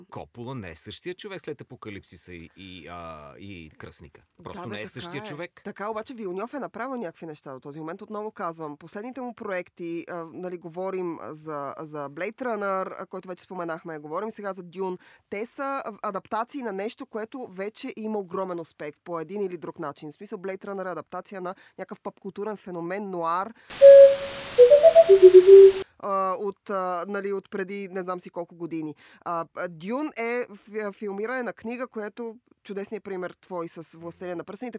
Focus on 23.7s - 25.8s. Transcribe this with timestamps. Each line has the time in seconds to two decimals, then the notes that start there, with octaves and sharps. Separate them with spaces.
23.81 C#5
24.58 B4
24.70 D5
24.83 E5
24.95 E5
25.09 G4
25.22 F#4
25.34 F#4
25.47 G4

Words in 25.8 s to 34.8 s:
а, от, а, нали, от преди не знам си колко години. А, Дюн е фи- филмиране на книга, което чудесният пример твой с Властелина на пръстените,